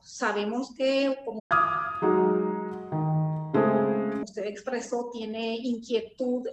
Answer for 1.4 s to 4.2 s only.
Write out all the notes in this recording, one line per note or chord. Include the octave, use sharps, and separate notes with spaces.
D6 D#6 F6 G#6
F#3 G#3 D#4 F#4
D#3
C#3 G#3 A3 C4 G#4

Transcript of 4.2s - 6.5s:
usted expresó, tiene inquietud